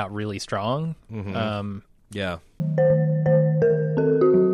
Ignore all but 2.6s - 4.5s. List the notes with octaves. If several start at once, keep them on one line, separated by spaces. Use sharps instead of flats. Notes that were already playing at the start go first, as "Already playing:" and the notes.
Already playing: D#3 F#3
C5
D#3
D#3 C5
D#3 A#4
C4 A4
F#4
F#3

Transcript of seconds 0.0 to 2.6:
out really strong. Mm-hmm. Um, Yeah.